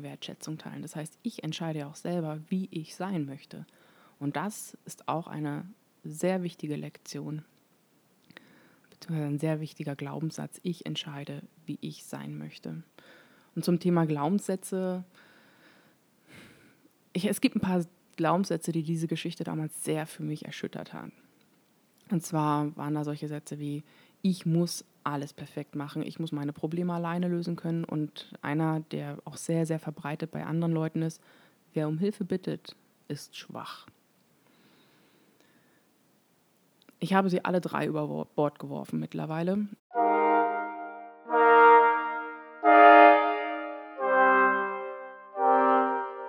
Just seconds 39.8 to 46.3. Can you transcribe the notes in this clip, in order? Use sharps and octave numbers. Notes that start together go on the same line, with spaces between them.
G#3 D#4 G4 A#4 F5
A#3 D#4 A#4 F5
D#4 G#4 D5 F5
G3 C4 G4 C5
C4 G4 A#4 D5 G5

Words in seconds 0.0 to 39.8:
Wertschätzung teilen. Das heißt, ich entscheide ja auch selber, wie ich sein möchte. Und das ist auch eine sehr wichtige Lektion, beziehungsweise ein sehr wichtiger Glaubenssatz. Ich entscheide, wie ich sein möchte. Und zum Thema Glaubenssätze, ich, es gibt ein paar Glaubenssätze, die diese Geschichte damals sehr für mich erschüttert haben. Und zwar waren da solche Sätze wie, ich muss alles perfekt machen, ich muss meine Probleme alleine lösen können. Und einer, der auch sehr, sehr verbreitet bei anderen Leuten ist, wer um Hilfe bittet, ist schwach. Ich habe sie alle drei über Bord geworfen mittlerweile